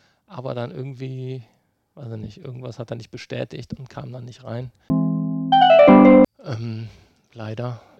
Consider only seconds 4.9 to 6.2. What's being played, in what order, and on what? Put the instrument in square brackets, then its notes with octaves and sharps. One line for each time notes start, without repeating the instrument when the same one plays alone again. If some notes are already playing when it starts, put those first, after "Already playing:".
Already playing: [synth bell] E3 G#3 C4
G5
F#5
E5
D5
G3 B3 D4 C5
C5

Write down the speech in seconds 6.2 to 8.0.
Ähm, leider.